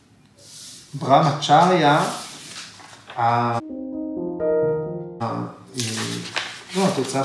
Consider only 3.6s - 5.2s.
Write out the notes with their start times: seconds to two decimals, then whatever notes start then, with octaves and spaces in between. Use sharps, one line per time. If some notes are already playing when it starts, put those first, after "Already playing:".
Already playing: D#4
3.69 C4
3.92 D#4
4.16 F3
4.40 D#4 A#4 D#5
4.62 D#3
4.86 F3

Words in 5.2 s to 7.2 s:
לא, התוצאה